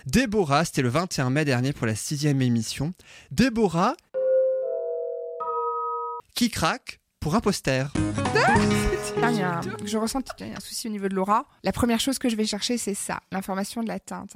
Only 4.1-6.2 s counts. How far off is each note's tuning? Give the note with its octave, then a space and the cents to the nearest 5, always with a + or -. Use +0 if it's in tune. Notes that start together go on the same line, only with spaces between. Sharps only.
G#4 +0 C5 +0
B4 -45 E5 +0
A#4 +15 B5 -40 D#6 +25